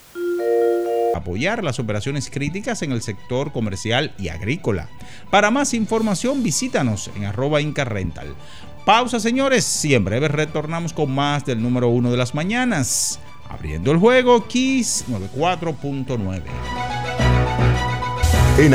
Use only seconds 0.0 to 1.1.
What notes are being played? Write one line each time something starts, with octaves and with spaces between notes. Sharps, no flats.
F4
A#4 D5 F5
F4
A#4 D5 F5